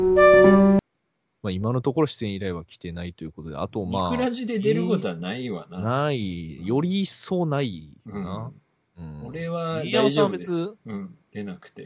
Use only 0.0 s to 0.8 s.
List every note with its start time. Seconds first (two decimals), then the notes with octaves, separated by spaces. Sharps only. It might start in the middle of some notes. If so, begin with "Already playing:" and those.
Already playing: F#3
0.16 D5
0.33 F#3
0.44 G3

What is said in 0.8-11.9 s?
まあ、今のところ出演依頼は来てないということで、あと、まあ、ミクラジで出ることはないわな。ない、より一層ないうんな。うん。俺は新山さんは大丈夫です別。うん、出なくて。